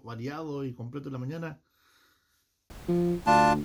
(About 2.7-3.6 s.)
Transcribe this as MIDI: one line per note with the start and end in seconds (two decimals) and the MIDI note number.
2.88 3.14 53
3.27 3.60 38
3.27 3.53 62
3.27 3.53 65
3.27 3.53 81